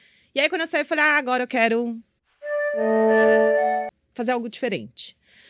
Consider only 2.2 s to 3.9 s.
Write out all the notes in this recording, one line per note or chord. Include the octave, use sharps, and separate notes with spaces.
D5
A3 D#5
D5
F#5